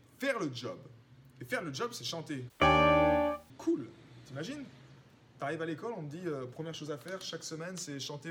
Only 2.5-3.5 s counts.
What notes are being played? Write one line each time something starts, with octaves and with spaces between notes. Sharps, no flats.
D#2 D4 C#5 D5 G5 G#5